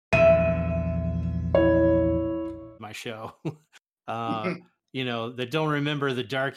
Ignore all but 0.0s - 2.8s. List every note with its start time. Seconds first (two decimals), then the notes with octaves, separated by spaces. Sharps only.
0.13 A#1 E2 D3 E5 D#7
1.55 E4 C#5